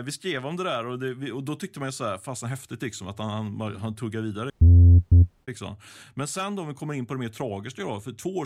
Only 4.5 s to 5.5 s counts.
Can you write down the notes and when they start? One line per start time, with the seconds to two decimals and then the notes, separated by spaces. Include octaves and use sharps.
4.61 E2
4.67 F2
5.12 F2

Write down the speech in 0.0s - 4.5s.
eh, vi skrev om det där och, det, och då tyckte man så här, fasen häftigt liksom, att han, han, han tuggade vidare.